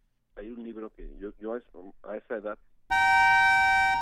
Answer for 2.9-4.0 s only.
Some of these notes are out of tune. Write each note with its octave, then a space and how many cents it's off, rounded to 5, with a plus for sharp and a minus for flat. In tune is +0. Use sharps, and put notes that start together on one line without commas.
G5 -25 A#5 +0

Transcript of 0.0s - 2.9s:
hay un libro que yo, yo a, esa edad,